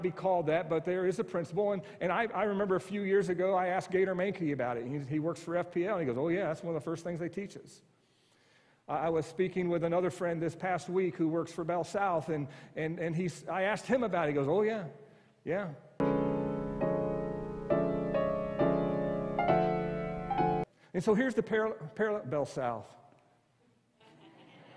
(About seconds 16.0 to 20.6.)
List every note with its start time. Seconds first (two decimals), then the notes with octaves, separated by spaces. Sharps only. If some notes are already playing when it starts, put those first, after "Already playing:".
Already playing: D3 F3 G#3 C#4 A4 B4
16.81 D3 F3 G#3 C#4 C#5 D#5
17.70 D3 F3 G#3 C#4 D5 E5
18.14 C#5 D#5
18.59 D3 F3 G#3 C#4 D5 E5
19.39 F5
19.48 D3 F3 A3 E5 F#5
20.30 G5
20.37 D3 F3 A3 F#5 G#5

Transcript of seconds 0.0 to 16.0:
be called that, but there is a principle. And, and I, I remember a few years ago, I asked Gator Mankey about it. He, he works for FPL, and he goes, Oh, yeah, that's one of the first things they teach us. I was speaking with another friend this past week who works for Bell South, and, and, and he's, I asked him about it. He goes, Oh, yeah, yeah.